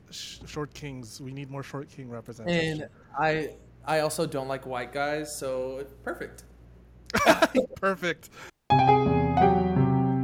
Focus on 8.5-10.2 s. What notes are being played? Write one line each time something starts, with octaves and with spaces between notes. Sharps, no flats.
C3 G#5
G5
G#4 G#5
E2
F#5
F#3 G4 G5
C3